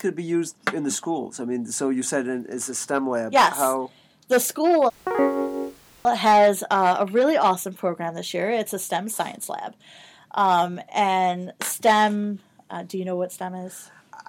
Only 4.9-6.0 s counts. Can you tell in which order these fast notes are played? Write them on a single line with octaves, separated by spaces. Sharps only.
F#4 A#4 G#4 C#4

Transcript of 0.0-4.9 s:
going to be used in the schools? I mean, so you said in, it's a STEM lab. Yes. How? the school